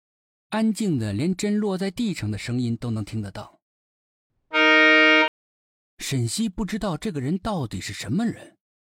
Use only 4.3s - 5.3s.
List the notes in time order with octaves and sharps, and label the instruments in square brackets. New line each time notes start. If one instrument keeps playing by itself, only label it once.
[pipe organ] D#4 A#4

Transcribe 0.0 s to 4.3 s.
安静的连针落在地上的声音都能听得到。